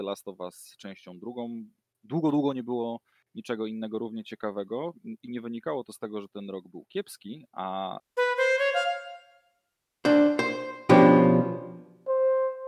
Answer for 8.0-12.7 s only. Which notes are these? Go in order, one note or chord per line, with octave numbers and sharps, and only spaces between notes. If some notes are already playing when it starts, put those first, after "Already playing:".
B4
C5
C#5
F5
D4 C5
C5
B2 F3 C#4 D4 G4
C5